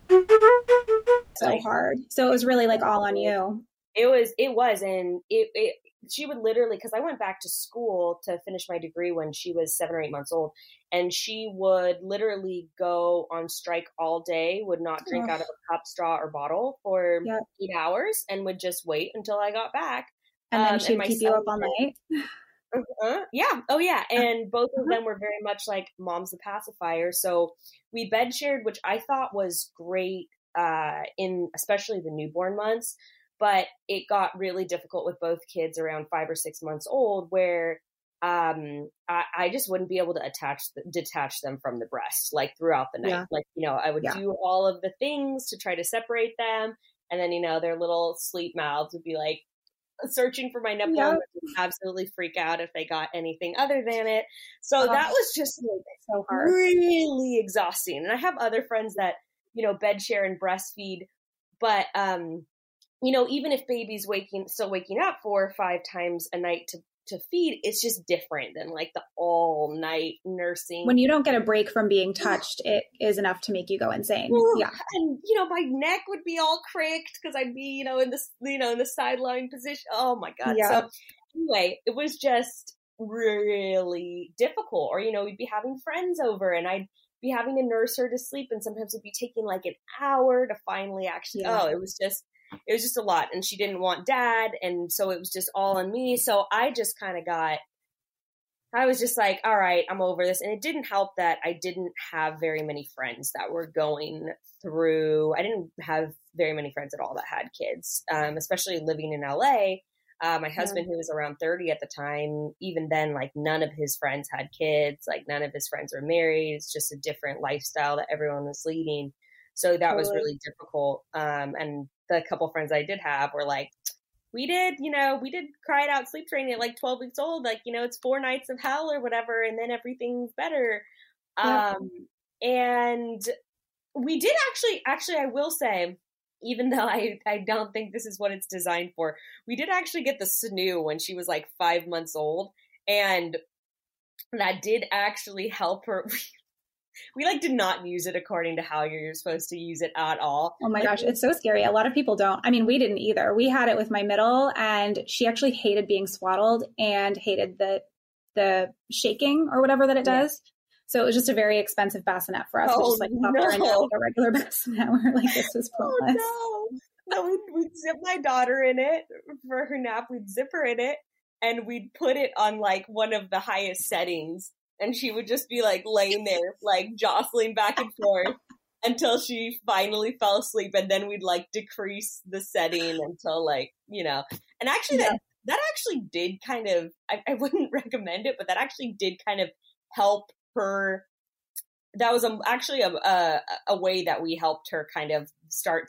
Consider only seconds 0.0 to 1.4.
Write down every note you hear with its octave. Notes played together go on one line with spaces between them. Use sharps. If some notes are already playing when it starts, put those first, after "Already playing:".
F#4
A4
A4
B4
B4
A4
B4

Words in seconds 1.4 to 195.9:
so like, hard so it was really like all on you it was it was and it, it she would literally because i went back to school to finish my degree when she was seven or eight months old and she would literally go on strike all day would not drink out of a cup straw or bottle for yep. eight hours and would just wait until i got back and then um, she'd keep you up all night. Uh-huh. Yeah. Oh, yeah. And both of uh-huh. them were very much like mom's the pacifier. So we bed shared, which I thought was great uh, in especially the newborn months. But it got really difficult with both kids around five or six months old, where um, I, I, just wouldn't be able to attach the, detach them from the breast like throughout the night. Yeah. Like you know, I would yeah. do all of the things to try to separate them, and then you know their little sleep mouths would be like searching for my nipple yep. absolutely freak out if they got anything other than it. So oh, that was just so hard. really exhausting. And I have other friends that, you know, bed share and breastfeed, but um, you know, even if baby's waking still waking up four or five times a night to to feed, it's just different than like the all night nursing. When you don't get a break from being touched, it is enough to make you go insane. Yeah. And you know, my neck would be all cricked because I'd be, you know, in this you know, in the sideline position. Oh my God. Yeah. So anyway, it was just really difficult. Or, you know, we'd be having friends over and I'd be having to nurse her to sleep and sometimes it'd be taking like an hour to finally actually yeah. oh, it was just it was just a lot. And she didn't want dad. And so it was just all on me. So I just kind of got, I was just like, all right, I'm over this. And it didn't help that I didn't have very many friends that were going through, I didn't have very many friends at all that had kids, um, especially living in LA. Uh, my husband, yeah. who was around 30 at the time, even then, like none of his friends had kids. Like none of his friends were married. It's just a different lifestyle that everyone was leading. So that totally. was really difficult. Um, and the couple friends I did have were like, we did, you know, we did cry it out sleep training at like 12 weeks old. Like, you know, it's four nights of hell or whatever, and then everything's better. Yeah. Um, and we did actually, actually, I will say, even though I, I don't think this is what it's designed for, we did actually get the snoo when she was like five months old. And that did actually help her. we like did not use it according to how you're supposed to use it at all. Oh my gosh, it's so scary. A lot of people don't. I mean, we didn't either. We had it with my middle and she actually hated being swaddled and hated the the shaking or whatever that it does. Yeah. So it was just a very expensive bassinet for us. Oh, we just oh, like no. her into like a regular bassinet. We're like, this is pointless. Oh, no. no we'd, we'd zip my daughter in it for her nap. We'd zip her in it and we'd put it on like one of the highest settings and she would just be like laying there, like jostling back and forth until she finally fell asleep. And then we'd like decrease the setting until like, you know, and actually yeah. that, that actually did kind of, I, I wouldn't recommend it, but that actually did kind of help her that was a, um, a, a, a, way that we helped her kind of start